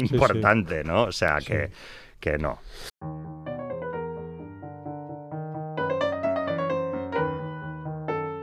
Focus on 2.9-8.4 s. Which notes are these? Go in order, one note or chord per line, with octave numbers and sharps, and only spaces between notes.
D#2
D#2
B2 D5
C#5
E2 C5
B4
E2 A#4
E2
G2
D3
D3
D3
D#3
D#3
F#2 B4
C5
F#2 D5
D#5
F#2 E5
D#5
E3 D5
C#5
F#2 C5
F#2
A#4
D#2 B4
D#2
D#2
D#3
F#2 A4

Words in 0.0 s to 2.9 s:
importante, ¿no? O sea, que, que no.